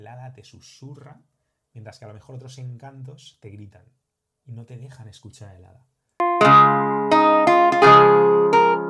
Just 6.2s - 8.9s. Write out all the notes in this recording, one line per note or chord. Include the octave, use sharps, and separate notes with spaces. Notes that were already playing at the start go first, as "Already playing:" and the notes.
Already playing: F4
C#3 G#3
D#4
F4
F4
C#3 F3 G#3 G#4
A#4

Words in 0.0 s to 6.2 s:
el hada te susurra, mientras que a lo mejor otros encantos te gritan y no te dejan escuchar el hada.